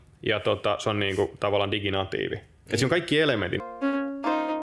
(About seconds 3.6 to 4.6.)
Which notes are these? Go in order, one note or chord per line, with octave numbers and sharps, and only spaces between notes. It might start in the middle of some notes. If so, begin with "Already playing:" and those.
Already playing: A#3 F4 C5
C#4
A#3 D#4 F4 C5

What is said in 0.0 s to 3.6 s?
ja tota, se on niin kuin tavallaan diginatiivi. Et siinä on kaikki elementit.